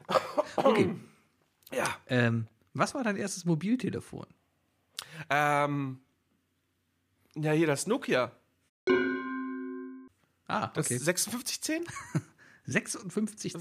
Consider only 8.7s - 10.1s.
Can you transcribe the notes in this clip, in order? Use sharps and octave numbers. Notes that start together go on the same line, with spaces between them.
C4 F#4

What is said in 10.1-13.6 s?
Ah, Das okay. 5610? 5610.